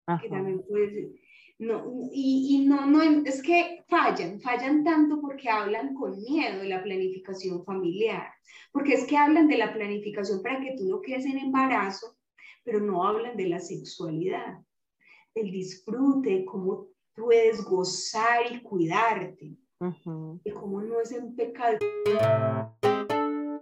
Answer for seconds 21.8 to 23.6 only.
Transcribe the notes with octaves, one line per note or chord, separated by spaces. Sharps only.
G#4
G#3 A3
A2 C3
G#3 C4 G4
D4 A4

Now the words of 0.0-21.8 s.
que también puede no, y, y, no, no, es que fallan, fallan tanto porque hablan con miedo de la planificación familiar, porque es que hablan de la planificación para que tú no quedes en embarazo, pero no hablan de la sexualidad, del disfrute, de cómo puedes gozar y cuidarte, de cómo no es un pecado, de